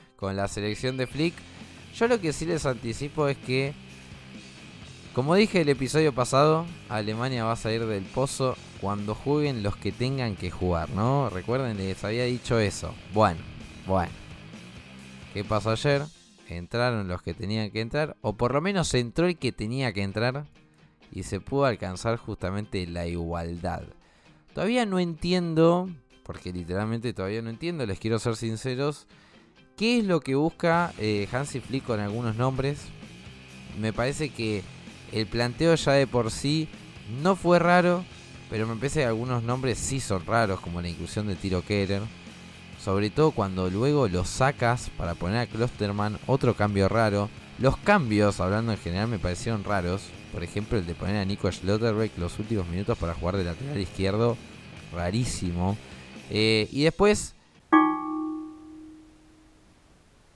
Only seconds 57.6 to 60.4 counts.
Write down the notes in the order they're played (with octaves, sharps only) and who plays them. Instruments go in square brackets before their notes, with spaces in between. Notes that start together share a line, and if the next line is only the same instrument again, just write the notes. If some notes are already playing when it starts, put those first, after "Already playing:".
[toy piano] D#4 F4 G5 C#6 D6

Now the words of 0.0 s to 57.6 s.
con la selección de Flick. Yo lo que sí les anticipo es que como dije el episodio pasado, Alemania va a salir del pozo cuando jueguen los que tengan que jugar, ¿no? Recuerden, les había dicho eso. Bueno, bueno. ¿Qué pasó ayer? Entraron los que tenían que entrar, o por lo menos entró el que tenía que entrar, y se pudo alcanzar justamente la igualdad. Todavía no entiendo, porque literalmente todavía no entiendo, les quiero ser sinceros, qué es lo que busca eh, Hansi Flick con algunos nombres. Me parece que el planteo ya de por sí no fue raro, pero me parece que algunos nombres sí son raros, como la inclusión de Tiro Keller. Sobre todo cuando luego lo sacas para poner a Klosterman, otro cambio raro. Los cambios, hablando en general, me parecieron raros. Por ejemplo, el de poner a Nico Schlotterbeck los últimos minutos para jugar de lateral izquierdo. Rarísimo. Eh, y después,